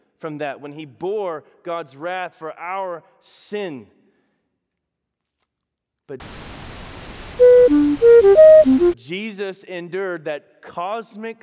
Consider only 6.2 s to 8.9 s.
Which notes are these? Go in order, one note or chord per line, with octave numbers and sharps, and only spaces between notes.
B4
D4
A#4
G4
D#5
C4
F4